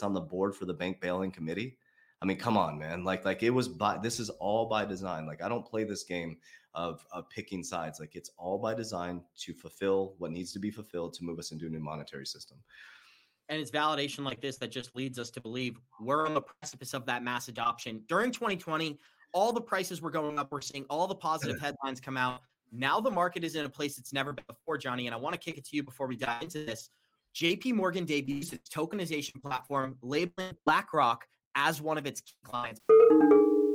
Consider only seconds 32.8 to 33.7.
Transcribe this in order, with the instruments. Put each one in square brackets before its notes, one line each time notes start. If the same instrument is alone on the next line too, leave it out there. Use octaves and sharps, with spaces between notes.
[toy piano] A4
A#4
D#4
D4
G#4